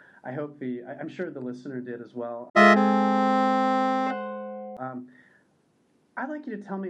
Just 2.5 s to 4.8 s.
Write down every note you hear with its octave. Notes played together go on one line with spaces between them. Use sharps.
G#3 F4 G#4 A4 D#5 E5
C4
C5 F#5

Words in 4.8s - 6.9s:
Um, I'd like you to tell me.